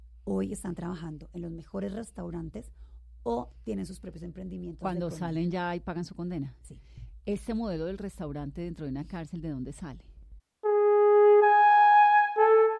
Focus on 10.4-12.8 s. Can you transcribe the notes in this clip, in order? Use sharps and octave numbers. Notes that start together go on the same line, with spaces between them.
G#4
G#5
A4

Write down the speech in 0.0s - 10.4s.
hoy están trabajando en los mejores restaurantes o tienen sus propios emprendimientos. Cuando salen ya y pagan su condena. Sí. Este modelo del restaurante dentro de una cárcel, ¿de dónde sale?